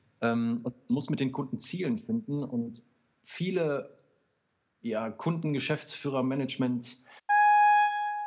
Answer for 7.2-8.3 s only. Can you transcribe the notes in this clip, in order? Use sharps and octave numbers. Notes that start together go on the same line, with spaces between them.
G#5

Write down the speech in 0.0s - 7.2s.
ähm, und muss mit den Kunden Zielen finden. Und viele ja, Kunden, Geschäftsführer, Management